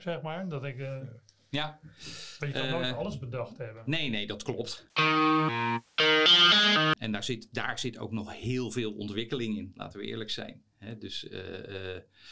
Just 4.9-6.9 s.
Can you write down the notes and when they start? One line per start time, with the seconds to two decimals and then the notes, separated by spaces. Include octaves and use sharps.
4.98 D#3
5.49 A#2
6.00 D#3
6.26 F3
6.52 G#3
6.76 D#3